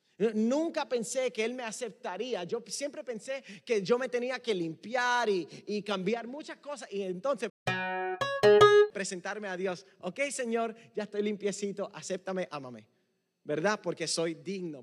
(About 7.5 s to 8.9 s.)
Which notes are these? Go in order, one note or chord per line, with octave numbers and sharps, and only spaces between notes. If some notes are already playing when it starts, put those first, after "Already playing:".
F#3
C#5
G#3
G#4